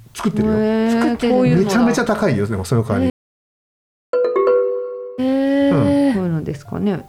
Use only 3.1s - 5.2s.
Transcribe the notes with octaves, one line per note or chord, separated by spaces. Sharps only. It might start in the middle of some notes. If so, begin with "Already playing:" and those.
B4
A4
G4
B4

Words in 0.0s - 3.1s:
作ってるよ。へー。めちゃめちゃ高いよでもその代わり。